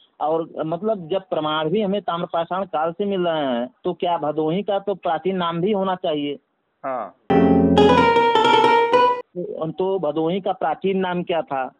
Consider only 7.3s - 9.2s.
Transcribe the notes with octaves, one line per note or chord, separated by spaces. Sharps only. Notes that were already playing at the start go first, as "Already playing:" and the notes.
Already playing: F2 C#3 F#3 A3 G4
G#4
B4
A#4
A#4
A4
A#4
A4
A#4
B4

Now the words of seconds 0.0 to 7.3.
और मतलब जब प्रमाण भी हमें ताम्रपाषाण काल से मिल रहे हैं तो क्या भदोही का तो प्राचीन नाम भी होना चाहिए? हाँ।